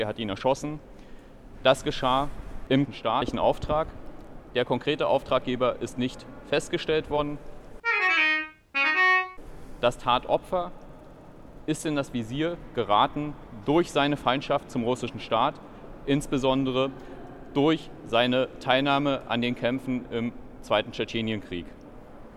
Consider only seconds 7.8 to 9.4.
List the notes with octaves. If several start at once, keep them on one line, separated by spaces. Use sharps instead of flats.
A#4
G#4
F#4
E4
D#4
C#4
D#4
F#4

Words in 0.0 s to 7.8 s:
Er hat ihn erschossen. Das geschah im staatlichen Auftrag. Der konkrete Auftraggeber ist nicht festgestellt worden.